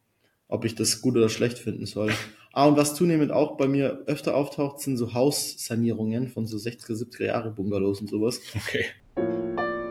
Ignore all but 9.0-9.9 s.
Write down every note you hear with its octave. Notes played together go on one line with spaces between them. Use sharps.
A2 F3 A#3 C#5
D5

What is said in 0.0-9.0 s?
ob ich das gut oder schlecht finden soll. Ah, und was zunehmend auch bei mir öfter auftaucht, sind so Haussanierungen von so 60er, 70er Jahre Bungalows und sowas. Okay.